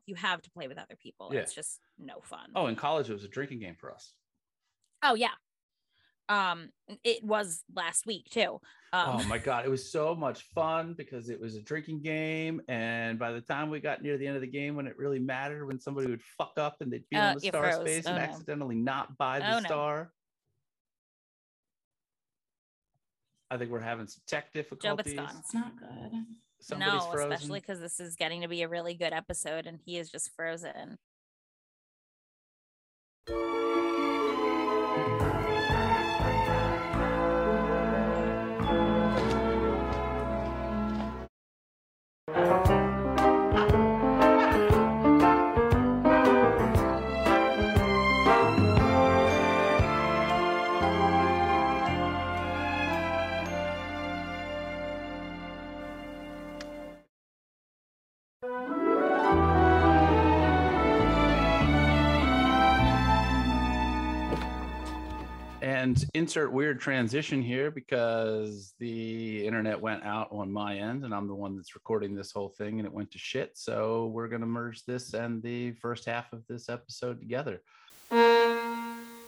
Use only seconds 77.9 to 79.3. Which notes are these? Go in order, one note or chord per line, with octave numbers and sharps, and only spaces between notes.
A#3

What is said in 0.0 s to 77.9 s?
You have to play with other people. Yeah. It's just no fun. Oh, in college it was a drinking game for us. Oh yeah. Um, it was last week too. Um, oh my god, it was so much fun because it was a drinking game, and by the time we got near the end of the game, when it really mattered, when somebody would fuck up and they'd be uh, on the star froze. space oh, and no. accidentally not buy the oh, star. No. I think we're having some tech difficulties. Joe, it's, it's not good. Somebody's no, frozen. especially because this is getting to be a really good episode and he is just frozen. And insert weird transition here because the internet went out on my end and I'm the one that's recording this whole thing and it went to shit. So we're going to merge this and the first half of this episode together.